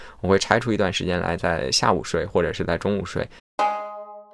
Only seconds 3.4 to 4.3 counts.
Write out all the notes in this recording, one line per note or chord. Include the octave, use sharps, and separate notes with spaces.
G#3